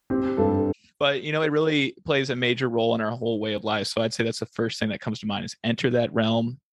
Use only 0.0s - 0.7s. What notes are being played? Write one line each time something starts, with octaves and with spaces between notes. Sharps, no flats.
C4 G4
G2 A4